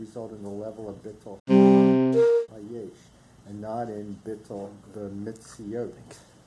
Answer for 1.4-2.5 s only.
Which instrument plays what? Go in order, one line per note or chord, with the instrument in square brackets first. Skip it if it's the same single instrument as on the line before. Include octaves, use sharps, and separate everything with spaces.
[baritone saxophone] C3 [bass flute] G3
[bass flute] A#4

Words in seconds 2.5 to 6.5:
hayesh, and not in bittul the mitziot,